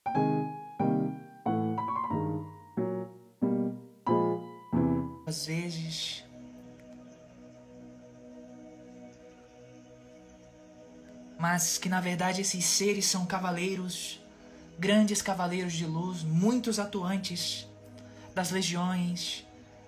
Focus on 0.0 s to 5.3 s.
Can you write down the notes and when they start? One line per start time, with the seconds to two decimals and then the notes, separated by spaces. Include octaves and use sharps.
0.06 G5
0.14 C3 D#3 G#3 G#5
0.80 C3 D#3 G3 A#3 G5
1.46 A2 E3 A3 F#5
1.78 B5
1.88 C#6
1.96 C6
2.04 B5
2.10 G2 D#3 G#3 A#5
2.77 A#2 F#3 A#3
3.42 B2 G3 A#3
4.06 A#2 F3 G#3 B5
4.73 E2 C3 E3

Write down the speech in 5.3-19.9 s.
às vezes. Mas que na verdade esses seres são cavaleiros, grandes cavaleiros de luz, muitos atuantes das legiões,